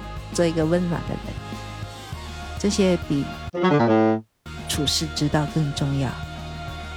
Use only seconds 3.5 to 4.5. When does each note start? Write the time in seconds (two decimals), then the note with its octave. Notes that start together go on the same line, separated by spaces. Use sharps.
3.54 F3
3.62 F#3
3.70 D3
3.78 A#2
3.86 A2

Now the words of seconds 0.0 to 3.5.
做一个温暖的人，这些比